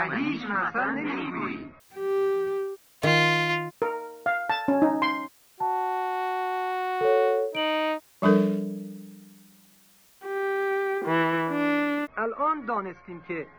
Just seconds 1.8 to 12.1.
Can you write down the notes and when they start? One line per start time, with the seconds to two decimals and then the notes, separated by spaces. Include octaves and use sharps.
1.95 G4
3.03 D#3 F4
3.82 A#4
4.26 F5
4.50 A5
4.68 C#4
4.82 D#4
5.02 C6
5.60 F#4 A5
7.01 A4 C#5
7.55 D#4 D7 F#7
8.22 F3 G3 D4 A4 A#4
10.26 G4
11.06 E3
11.49 D4